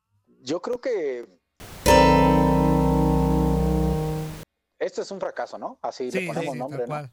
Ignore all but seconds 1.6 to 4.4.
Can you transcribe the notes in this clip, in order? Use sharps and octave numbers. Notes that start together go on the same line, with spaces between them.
B1 D#3 C4 A4 B4 C5 D5 A#5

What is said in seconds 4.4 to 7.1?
esto es un fracaso, ¿no? Así sí, le ponemos sí, nombre, ¿no?